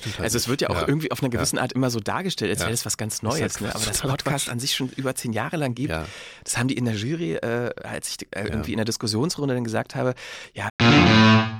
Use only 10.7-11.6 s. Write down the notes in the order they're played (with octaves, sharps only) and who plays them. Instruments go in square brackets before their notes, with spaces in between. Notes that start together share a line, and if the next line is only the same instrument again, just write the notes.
[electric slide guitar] A#2
D3
F2
A2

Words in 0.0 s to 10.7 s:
Halt also es wird ja auch ja. irgendwie auf einer gewissen Art immer so dargestellt, als wäre es was ganz Neues. Ne? Aber das Podcast an sich schon über zehn Jahre lang gibt, das haben die in der Jury, äh, als ich äh, irgendwie in der Diskussionsrunde dann gesagt habe, ja,